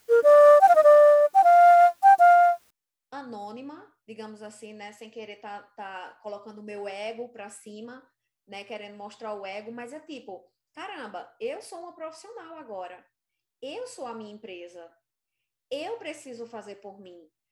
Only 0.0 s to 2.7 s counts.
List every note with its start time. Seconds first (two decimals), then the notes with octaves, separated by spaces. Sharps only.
0.09 A#4
0.24 D5
0.61 G5
0.69 F5
0.75 D#5
0.84 D5
1.34 G5
1.44 F5
2.03 G5
2.19 F5